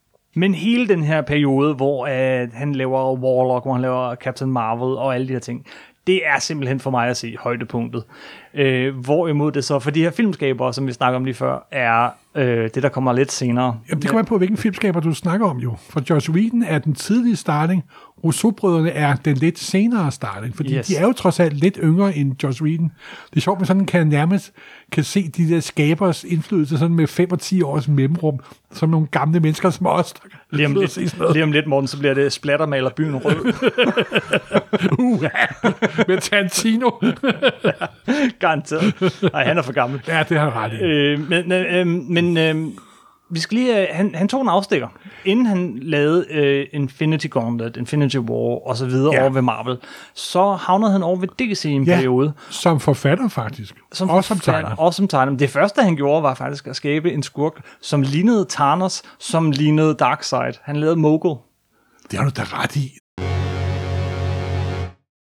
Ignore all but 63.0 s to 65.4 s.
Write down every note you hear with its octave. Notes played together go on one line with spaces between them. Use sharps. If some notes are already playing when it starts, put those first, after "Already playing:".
F#2 C#3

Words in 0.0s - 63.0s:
men hele den her periode, hvor øh, han laver Warlock, hvor han laver Captain Marvel og alle de her ting, det er simpelthen for mig at se højdepunktet. Øh, hvorimod det så for de her filmskabere, som vi snakker om lige før, er øh, det, der kommer lidt senere. Jamen, det kommer an på, hvilken filmskaber du snakker om jo. For Josh Whedon er den tidlige starting, Rousseau-brødrene er den lidt senere starting, fordi Yes. de er jo trods alt lidt yngre end Josh Whedon. Det er sjovt, man sådan kan nærmest kan se de der skabers indflydelse sådan med 5 og 10 års mellemrum, som nogle gamle mennesker som os, der Lige om, lidt, lige om lidt, Morten, så bliver det splattermaler byen rød. Uh, med Tarantino. Garanteret. Nej, han er for gammel. ja, det har han ret i. Øh, men øh, men øh, vi skal lige, øh, han, han tog en afstikker, inden han lavede øh, Infinity Gauntlet, Infinity War og så videre Ja. over ved Marvel, så havnede han over ved DC i en Ja. periode. Som forfatter, faktisk. Som Også som tegner. Også som tegner. Det første, han gjorde, var faktisk at skabe en skurk, som lignede Thanos, som lignede Darkseid. Han lavede Mogul. Det har du da ret i.